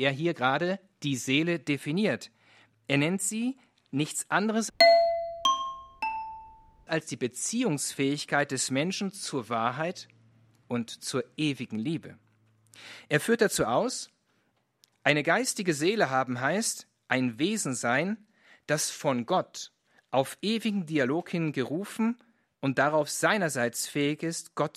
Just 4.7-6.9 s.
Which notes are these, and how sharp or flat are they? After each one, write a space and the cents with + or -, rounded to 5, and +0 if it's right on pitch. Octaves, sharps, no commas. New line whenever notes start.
E5 +40
C6 +35
A5 +10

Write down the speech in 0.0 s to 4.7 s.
er hier gerade die Seele definiert. Er nennt sie nichts anderes